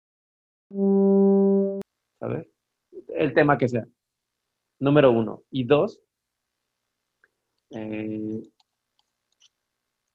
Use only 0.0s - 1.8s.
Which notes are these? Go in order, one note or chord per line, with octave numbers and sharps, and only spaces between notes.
G3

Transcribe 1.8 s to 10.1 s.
¿sabes? El tema que sea. Número uno. Y dos, eh,